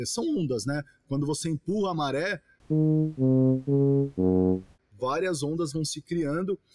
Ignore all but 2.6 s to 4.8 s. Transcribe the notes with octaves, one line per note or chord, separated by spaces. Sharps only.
D#3
C3
C#3
F#2